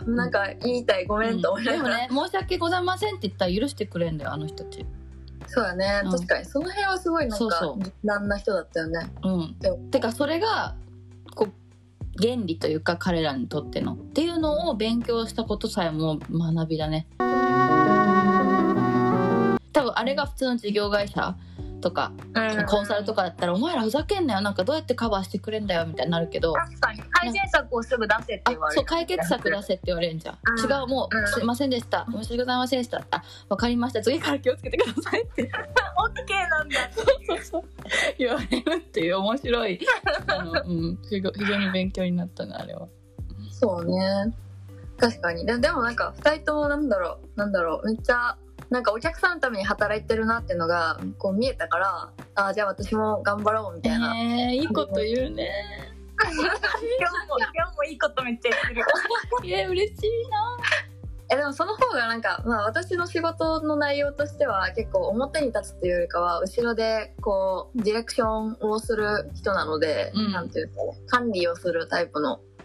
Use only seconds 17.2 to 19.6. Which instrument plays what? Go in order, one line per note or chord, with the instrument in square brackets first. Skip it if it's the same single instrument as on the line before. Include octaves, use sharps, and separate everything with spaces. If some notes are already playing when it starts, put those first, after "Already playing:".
Already playing: [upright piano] B3 [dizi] F#4
[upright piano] C4
C3
D#3
G#3
G3
G3
C4
E4
[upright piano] B2 [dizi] G4
[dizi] F#4
[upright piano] B2
[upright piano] F#3 [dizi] G4 A4
[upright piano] A#3